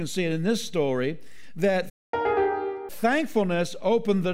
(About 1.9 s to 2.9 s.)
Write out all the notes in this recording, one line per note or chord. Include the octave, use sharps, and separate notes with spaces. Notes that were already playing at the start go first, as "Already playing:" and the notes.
A#4
G#4
G4